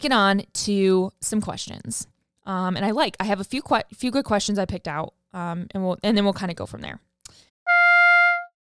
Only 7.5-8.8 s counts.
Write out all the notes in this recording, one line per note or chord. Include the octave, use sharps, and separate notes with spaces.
F5